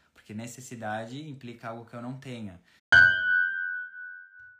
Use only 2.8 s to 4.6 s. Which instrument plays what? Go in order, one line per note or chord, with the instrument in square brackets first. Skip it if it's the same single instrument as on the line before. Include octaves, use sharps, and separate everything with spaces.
[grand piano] F#6 G6